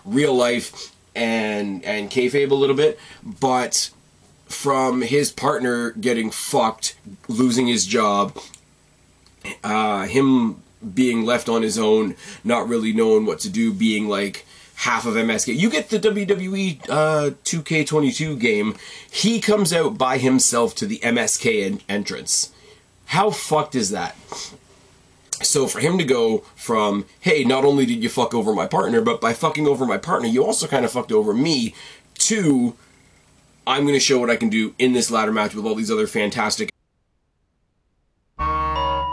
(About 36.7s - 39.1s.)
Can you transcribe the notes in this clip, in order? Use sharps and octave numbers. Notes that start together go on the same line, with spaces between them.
C#2 D#3 C#6
C#5 B5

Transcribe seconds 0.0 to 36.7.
real life and and kayfabe a little bit, but from his partner getting fucked, losing his job, uh, him being left on his own, not really knowing what to do, being like half of MSK. You get the WWE uh, 2K22 game, he comes out by himself to the MSK en- entrance. How fucked is that? So for him to go from, hey, not only did you fuck over my partner, but by fucking over my partner, you also kind of fucked over me, to I'm going to show what I can do in this ladder match with all these other fantastic